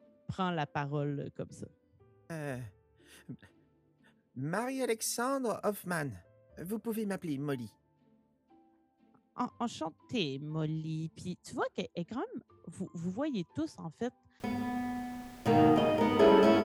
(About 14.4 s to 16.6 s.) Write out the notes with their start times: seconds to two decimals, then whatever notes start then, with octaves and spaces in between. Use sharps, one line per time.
14.44 B3
15.46 B2 D#3 A#3
15.76 C#3 D#5
15.98 B3 A#4
16.19 G3 C#4 E4 G#4 A4
16.43 B3 C#4 E4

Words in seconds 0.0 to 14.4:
prend la parole comme ça. euh, Marie-Alexandre Hoffman. Vous pouvez m'appeler Molly. En- enchantée, Molly. Puis tu vois qu'elle est quand même. Vous, vous voyez tous, en fait,